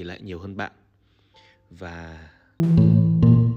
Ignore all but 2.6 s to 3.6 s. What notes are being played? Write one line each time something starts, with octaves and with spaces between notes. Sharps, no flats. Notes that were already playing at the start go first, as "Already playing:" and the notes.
Already playing: E3
A2
A#2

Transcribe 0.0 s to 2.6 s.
lại nhiều hơn bạn. Và